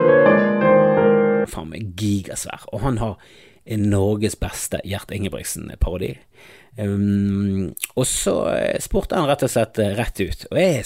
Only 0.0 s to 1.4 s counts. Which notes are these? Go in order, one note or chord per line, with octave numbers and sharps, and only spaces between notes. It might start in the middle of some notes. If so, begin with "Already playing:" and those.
Already playing: D3 F3 A#3 A4 B4 C5
C#5
G#3 D5
D#3 C5
G#3 A#4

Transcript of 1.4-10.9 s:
han faen meg gigasvær. Og han har Norges beste Gjert Ingebrigtsen-parodi. Um, og så eh, spurte han rett og slett eh, rett ut, og jeg er